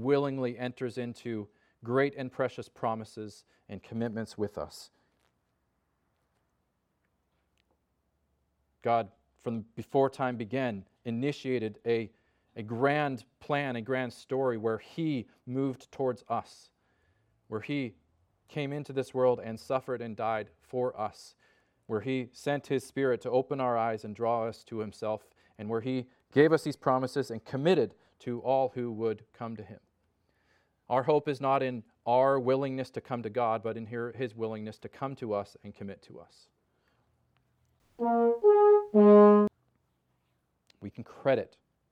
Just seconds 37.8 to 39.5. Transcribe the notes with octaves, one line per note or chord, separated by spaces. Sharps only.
A#3
G#4
G#3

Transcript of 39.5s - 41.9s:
We can credit